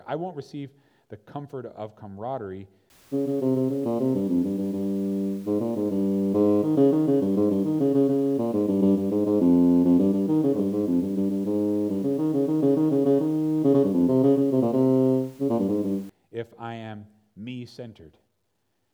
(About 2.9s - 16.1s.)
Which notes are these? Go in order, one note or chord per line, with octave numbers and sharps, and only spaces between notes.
C#3
C#3
C3
C3
C#3
A#2
C3
G2
F2
G2
G2
G2
G#2
A#2
G#2
G2
G#2
D#3
C#3
D#3
C#3
G2
G#2
G2
D#3
C#3
C#3
C#3
A#2
G#2
G2
G2
G2
G#2
G#2
F2
F2
G2
G2
D#3
C#3
G#2
G2
G#2
F2
G2
G2
G2
G#2
G2
C#3
D#3
C#3
D#3
C#3
D#3
C#3
C#3
D#3
C#3
C#3
G2
F2
C3
C#3
C#3
C3
A#2
C3
C#3
A#2
G2
G#2
G2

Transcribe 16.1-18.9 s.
if I am me centered.